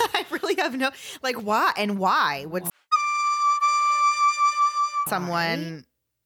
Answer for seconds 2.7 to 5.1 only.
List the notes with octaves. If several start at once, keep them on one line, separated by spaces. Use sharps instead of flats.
D#6
D6
D6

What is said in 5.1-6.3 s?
someone?